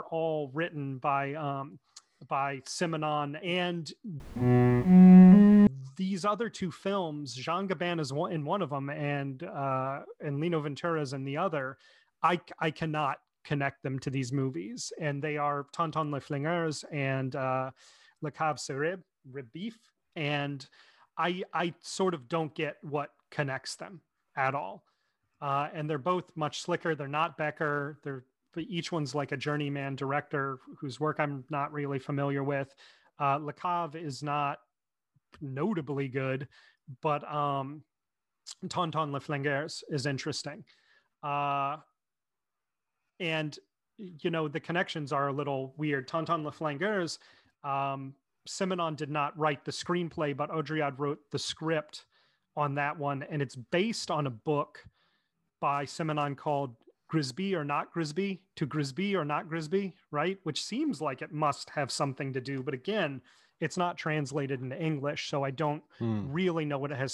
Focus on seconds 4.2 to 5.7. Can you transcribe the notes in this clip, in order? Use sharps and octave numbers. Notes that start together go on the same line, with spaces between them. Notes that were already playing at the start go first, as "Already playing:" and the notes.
B2
F#3
G#3